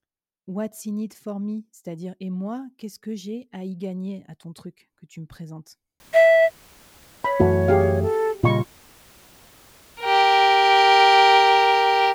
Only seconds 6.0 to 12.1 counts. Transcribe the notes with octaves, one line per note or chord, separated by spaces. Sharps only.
E5
C#5 B5
F#2 E3 A3 F#4
G4 G#4 F5
A4
A#2 C#3 G3 F4 D#5 C#6
G4 A#4